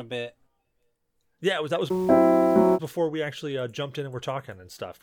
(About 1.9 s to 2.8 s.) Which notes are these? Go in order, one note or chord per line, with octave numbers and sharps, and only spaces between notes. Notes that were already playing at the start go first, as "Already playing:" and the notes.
Already playing: F#3
C4 E4
F#3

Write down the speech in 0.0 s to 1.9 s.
a bit. Yeah, it was, that was